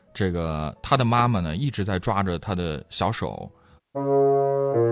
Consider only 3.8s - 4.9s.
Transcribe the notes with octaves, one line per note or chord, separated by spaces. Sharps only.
C#3
A#2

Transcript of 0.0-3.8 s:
这个他的妈妈呢一直在抓着他的小手，